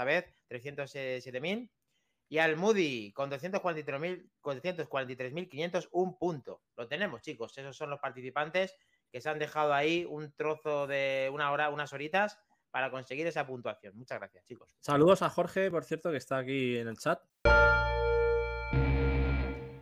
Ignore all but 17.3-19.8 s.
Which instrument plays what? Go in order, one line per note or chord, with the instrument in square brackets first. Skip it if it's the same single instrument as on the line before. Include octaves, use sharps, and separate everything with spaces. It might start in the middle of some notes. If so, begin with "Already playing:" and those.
[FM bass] A#1 [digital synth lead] A#4 [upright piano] D5 A5 F6
[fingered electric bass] C2 C#3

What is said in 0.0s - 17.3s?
vez, 307.000. Y al Moody con 243.000 243.500, un punto. Lo tenemos, chicos. Esos son los participantes que se han dejado ahí un trozo de una hora, unas horitas para conseguir esa puntuación. Muchas gracias, chicos. Saludos a Jorge, por cierto, que está aquí en el chat.